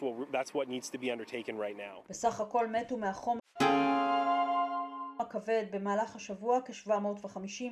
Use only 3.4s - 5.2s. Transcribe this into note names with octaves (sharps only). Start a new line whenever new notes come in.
C#4 G#4 A4 F5 G5 C6